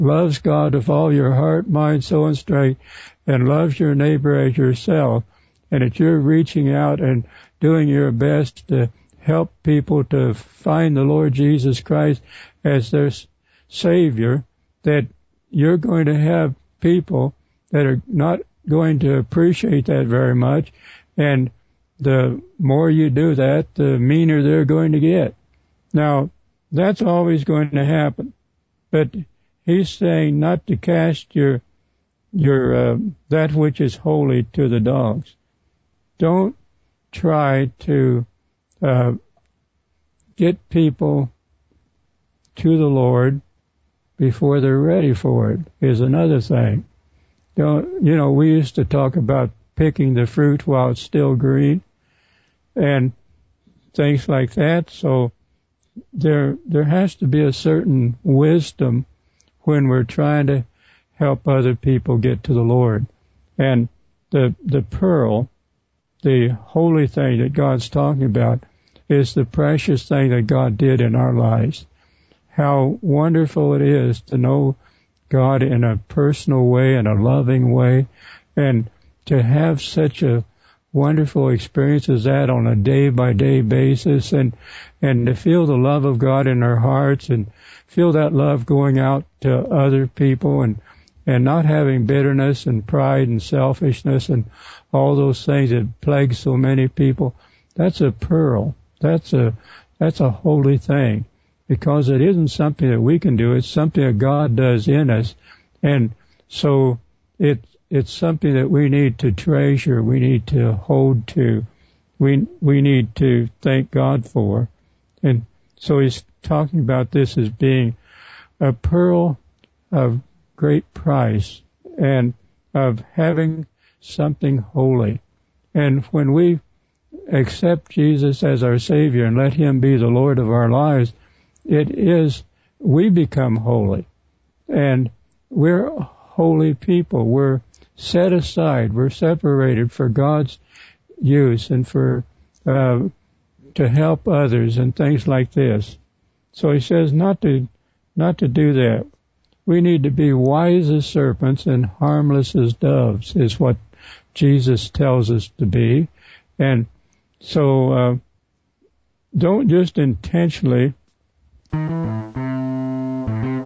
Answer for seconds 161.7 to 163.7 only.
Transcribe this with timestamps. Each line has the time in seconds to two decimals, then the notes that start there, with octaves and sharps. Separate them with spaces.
161.73 D#3
161.89 E3
162.04 A2
162.36 C3
163.27 A2
163.43 C3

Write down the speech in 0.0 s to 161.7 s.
loves God with all your heart, mind, soul, and strength, and loves your neighbor as yourself, and that you're reaching out and doing your best to help people to find the Lord Jesus Christ as their Savior, that you're going to have people that are not going to appreciate that very much, and the more you do that, the meaner they're going to get. Now, that's always going to happen. But he's saying not to cast your your uh, that which is holy to the dogs. Don't try to uh, get people to the Lord before they're ready for it. Is another thing. Don't you know? We used to talk about picking the fruit while it's still green and things like that. So there there has to be a certain wisdom when we're trying to help other people get to the Lord. And the the pearl, the holy thing that God's talking about, is the precious thing that God did in our lives. How wonderful it is to know God in a personal way, in a loving way, and to have such a wonderful experience as that on a day by day basis and and to feel the love of God in our hearts and feel that love going out to other people and and not having bitterness and pride and selfishness and all those things that plague so many people that's a pearl. That's a that's a holy thing. Because it isn't something that we can do. It's something that God does in us. And so it it's something that we need to treasure, we need to hold to, we we need to thank God for. And so he's talking about this as being a pearl of great price and of having something holy. And when we accept Jesus as our Savior and let Him be the Lord of our lives, it is, we become holy. And we're holy people. We're set aside. We're separated for God's use and for uh, to help others and things like this. So he says not to not to do that. We need to be wise as serpents and harmless as doves is what Jesus tells us to be. And so uh, don't just intentionally